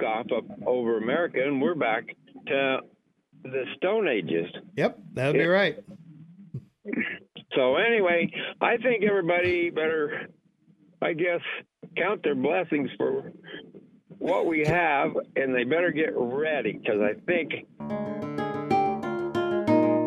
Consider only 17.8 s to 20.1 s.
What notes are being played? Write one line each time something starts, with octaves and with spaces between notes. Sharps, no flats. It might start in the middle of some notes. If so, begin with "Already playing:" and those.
Already playing: D2
G#3
D3
D3
G#3 G#4
D3
D2 G4
D2
D2 F4
D2
G#3 F4
G#3
A#2 D#4
G#3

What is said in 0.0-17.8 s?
off up over America, and we're back to the Stone Ages. Yep, that'd be right. So anyway, I think everybody better, I guess, count their blessings for what we have, and they better get ready because I think